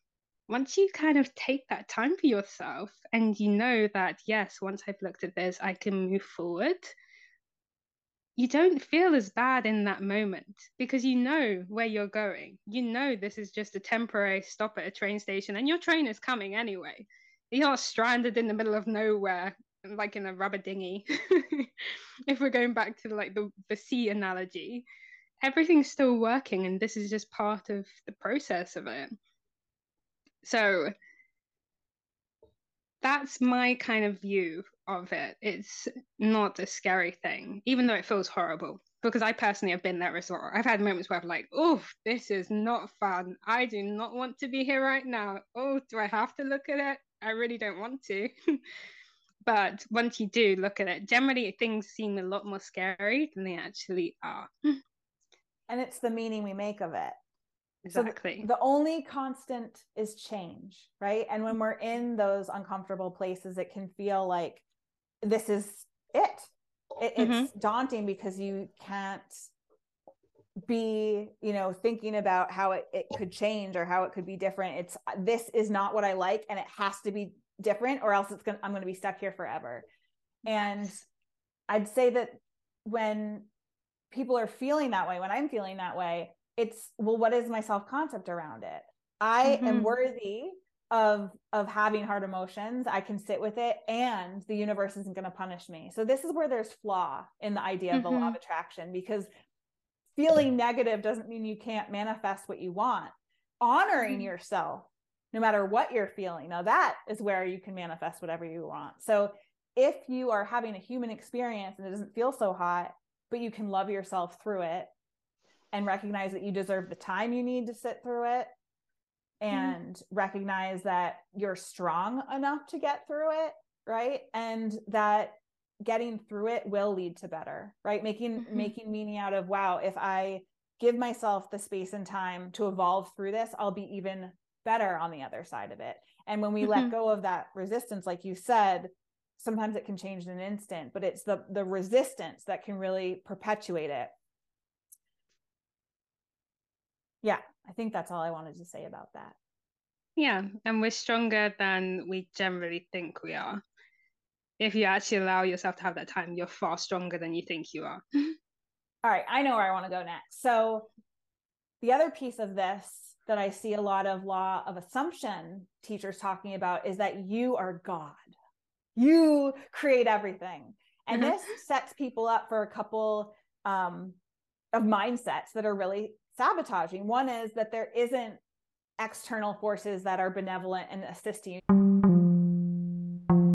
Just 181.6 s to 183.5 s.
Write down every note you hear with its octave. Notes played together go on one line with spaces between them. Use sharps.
G3
G3
F3
F3